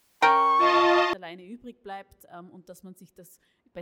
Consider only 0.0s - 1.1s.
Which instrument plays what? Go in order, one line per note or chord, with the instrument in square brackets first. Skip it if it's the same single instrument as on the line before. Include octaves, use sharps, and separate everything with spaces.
[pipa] C#4 A#4 G5 [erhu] C#6
[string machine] F4 D#5 A5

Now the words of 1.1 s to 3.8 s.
alleine übrig bleibt ähm, und dass man sich das bei